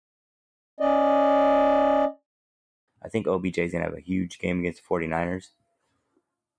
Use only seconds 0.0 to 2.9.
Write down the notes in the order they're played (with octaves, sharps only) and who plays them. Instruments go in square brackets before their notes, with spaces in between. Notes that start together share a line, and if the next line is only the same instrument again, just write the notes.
[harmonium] C#4 D5 D#5